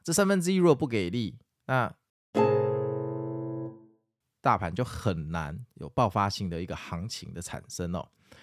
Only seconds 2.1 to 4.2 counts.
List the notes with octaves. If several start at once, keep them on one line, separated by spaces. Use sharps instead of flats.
A2 C3 E4 G#4 A#4 A5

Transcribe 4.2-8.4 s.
大盘就很难有爆发性的一个行情的产生哦。